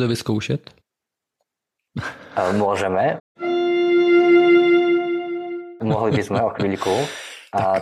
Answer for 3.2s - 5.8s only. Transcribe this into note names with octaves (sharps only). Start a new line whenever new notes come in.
F4 F5